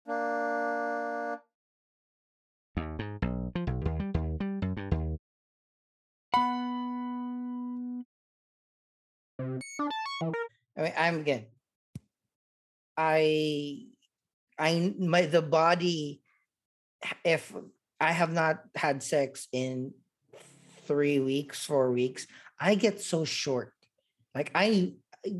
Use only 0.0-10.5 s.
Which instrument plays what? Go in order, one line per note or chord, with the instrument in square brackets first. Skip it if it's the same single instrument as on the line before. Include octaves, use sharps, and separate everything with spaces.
[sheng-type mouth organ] A#3 D4
[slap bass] D#2
G#2
B1
F3
B1
D#2
G3
D#2
G3
F#2
G2
D#2
[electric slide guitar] B3 F#5 [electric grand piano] B5
[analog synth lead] C3
C#7
D4
A5
C#6
E3
A#4